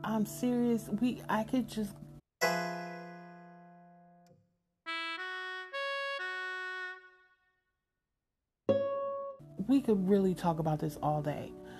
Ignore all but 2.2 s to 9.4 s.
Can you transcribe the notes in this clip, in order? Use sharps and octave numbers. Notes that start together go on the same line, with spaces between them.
F3 G#4 B4 E5
E4
F#4
C#5
F#4
C#5